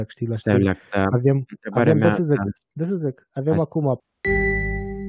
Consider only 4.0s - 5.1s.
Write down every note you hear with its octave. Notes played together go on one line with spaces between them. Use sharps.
G#1 G3 G4 B6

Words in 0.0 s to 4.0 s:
dacă știi la știri, da, avem, avem mea, să zic, da. să zic, avem Azi. acum